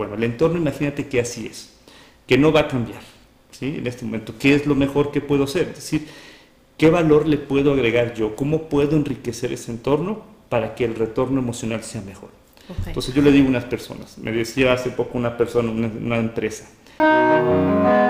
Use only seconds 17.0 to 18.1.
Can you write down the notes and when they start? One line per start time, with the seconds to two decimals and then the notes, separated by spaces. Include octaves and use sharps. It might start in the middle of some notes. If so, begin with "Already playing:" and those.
Already playing: D#4
17.10 B2
17.29 D#3
17.47 F#2
17.66 G#3
17.84 B3